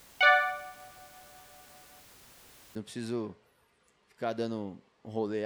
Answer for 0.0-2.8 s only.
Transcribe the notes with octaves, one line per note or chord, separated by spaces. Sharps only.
D5 F#5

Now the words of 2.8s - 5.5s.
Não preciso ficar dando um rolê.